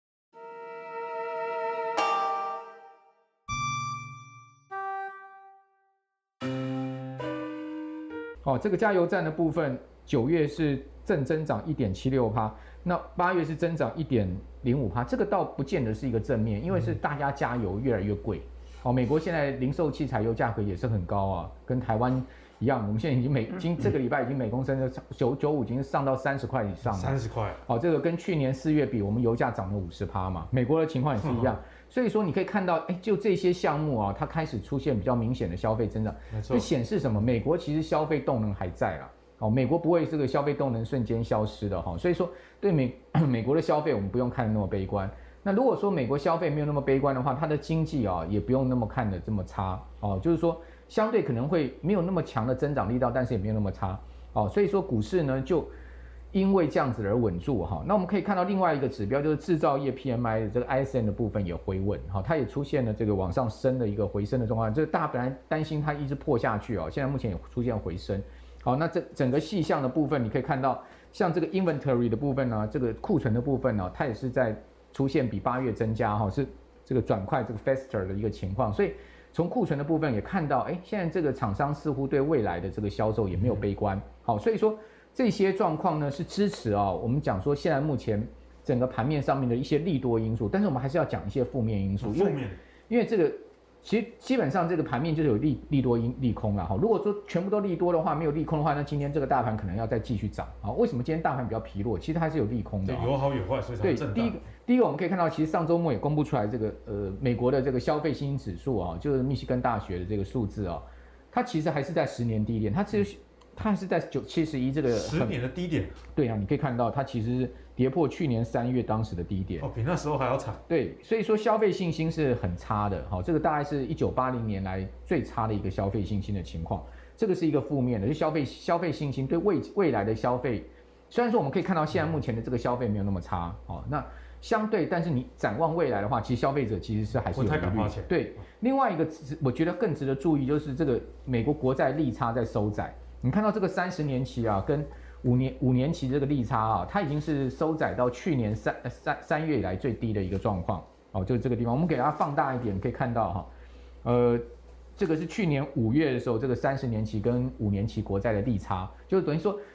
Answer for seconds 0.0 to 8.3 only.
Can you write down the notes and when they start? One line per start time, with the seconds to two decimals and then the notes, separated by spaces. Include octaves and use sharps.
0.38 A#4 E5
1.97 G#3 G4
3.49 A#2 C#3 D6
4.71 G4
6.42 C3 C4
7.20 D#4 B4 D5
8.10 A#4